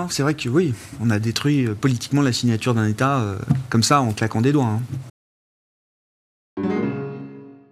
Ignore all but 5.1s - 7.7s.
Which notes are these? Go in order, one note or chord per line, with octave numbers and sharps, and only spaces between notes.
G2
F#3
G#3
A#2
C#3